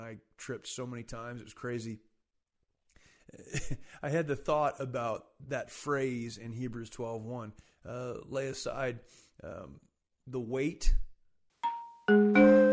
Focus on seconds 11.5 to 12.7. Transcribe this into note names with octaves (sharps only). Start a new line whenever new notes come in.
A#5
G#3 G#4
G#3 D4 C5